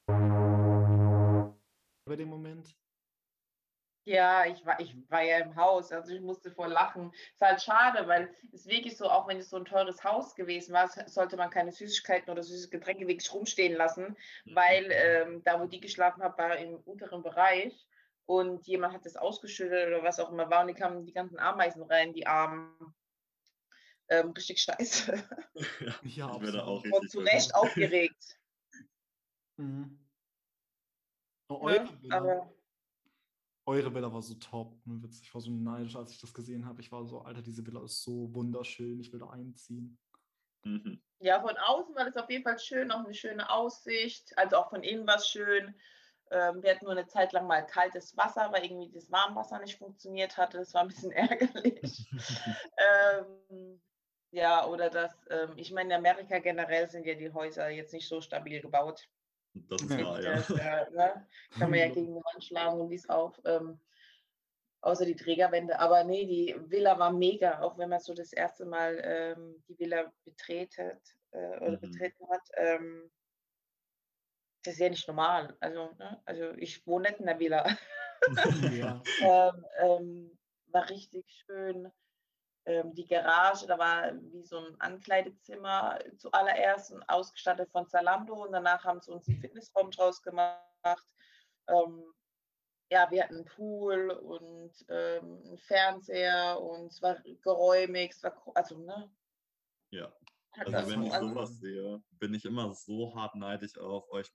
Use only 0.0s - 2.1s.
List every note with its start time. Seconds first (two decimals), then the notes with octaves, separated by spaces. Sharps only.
0.08 G#2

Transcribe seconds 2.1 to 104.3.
bei dem Moment? Ja, ich war, ich war ja im Haus, also ich musste vor lachen. Ist halt schade, weil es wirklich so, auch wenn es so ein teures Haus gewesen war, sollte man keine Süßigkeiten oder süße Getränke wirklich rumstehen lassen, mhm. weil ähm, da, wo die geschlafen hat, war im unteren Bereich und jemand hat das ausgeschüttet oder was auch immer war und die kamen die ganzen Ameisen rein, die Armen ähm, richtig scheiße. Ja, ja auch Und zu Recht aufgeregt. Mhm. Oh, ja, aber... eure Villa war so top. Ich war so neidisch, als ich das gesehen habe. Ich war so, Alter, diese Villa ist so wunderschön. Ich will da einziehen. Mhm. Ja, von außen war das auf jeden Fall schön, auch eine schöne Aussicht. Also auch von innen war es schön. Ähm, wir hatten nur eine Zeit lang mal kaltes Wasser, weil irgendwie das Warmwasser nicht funktioniert hatte. Das war ein bisschen ärgerlich. ähm, ja, oder das, ähm, ich meine, in Amerika generell sind ja die Häuser jetzt nicht so stabil gebaut. Das ist wahr, ja. Das, äh, ne? Kann man ja gegen die Wand schlagen und wie es auch, ähm, außer die Trägerwände. Aber nee, die Villa war mega, auch wenn man so das erste Mal ähm, die Villa betretet äh, oder mhm. betreten hat. Ähm, das ist ja nicht normal. Also, ne? also ich wohne nicht in der Villa. ja. ähm, ähm, war richtig schön. Ähm, die Garage, da war wie so ein Ankleidezimmer zuallererst und ausgestattet von Zalando und danach haben sie uns einen Fitnessraum draus gemacht. Ähm, ja, wir hatten einen Pool und ähm, einen Fernseher und es war geräumig, es war, also, ne? Ja. Also wenn ich sowas sehe, bin ich immer so hart neidisch auf euch